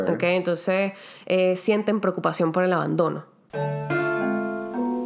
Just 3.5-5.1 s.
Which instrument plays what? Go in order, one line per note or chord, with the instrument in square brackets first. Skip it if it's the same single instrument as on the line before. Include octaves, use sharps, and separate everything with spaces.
[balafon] D3 F#3 [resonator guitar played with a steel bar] A3
[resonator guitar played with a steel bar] A3 F4 [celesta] E5 C#6 F6
[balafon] G#3 C4
[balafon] B3 F#4 [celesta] B4 A#5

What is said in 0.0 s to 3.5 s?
¿ok? Entonces eh, sienten preocupación por el abandono.